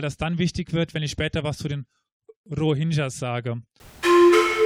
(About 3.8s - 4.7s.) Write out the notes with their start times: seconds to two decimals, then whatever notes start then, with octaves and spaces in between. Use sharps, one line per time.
4.03 F4
4.32 A4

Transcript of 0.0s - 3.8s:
das dann wichtig wird, wenn ich später was zu den Rohingyas sage.